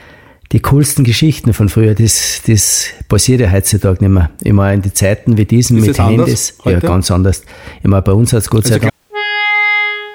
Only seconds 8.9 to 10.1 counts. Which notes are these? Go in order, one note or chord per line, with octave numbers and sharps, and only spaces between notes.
G#4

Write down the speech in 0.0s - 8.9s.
die coolsten Geschichten von früher. Das, das passiert ja heutzutage nicht mehr. Immer in die Zeiten wie diesen Ist mit Handys. Ja, ganz anders. Immer bei uns hat's Gott sei Also Dank.